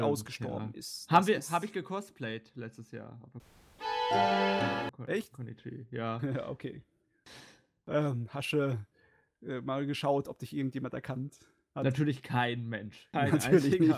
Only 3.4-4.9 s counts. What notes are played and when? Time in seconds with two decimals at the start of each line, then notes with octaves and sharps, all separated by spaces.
3.81 A4 B4 G#5
4.11 G3 G4 F5
4.59 A#2 C#4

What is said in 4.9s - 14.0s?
Echt? Konichi, ja. Ja, okay. Ähm, hast du äh, mal geschaut, ob dich irgendjemand erkannt hat? Natürlich kein Mensch. Kein Natürlich einziger.